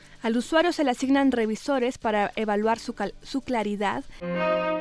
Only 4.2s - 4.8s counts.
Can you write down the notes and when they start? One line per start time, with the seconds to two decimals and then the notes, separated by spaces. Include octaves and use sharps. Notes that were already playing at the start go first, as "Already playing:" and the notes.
Already playing: F3 C4
4.36 D#4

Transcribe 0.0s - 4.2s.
Al usuario se le asignan revisores para evaluar su, claridad,